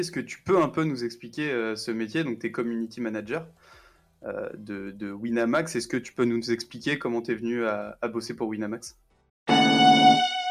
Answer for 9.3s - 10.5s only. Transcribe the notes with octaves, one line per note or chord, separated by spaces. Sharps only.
D#2 A2 C#3 F#5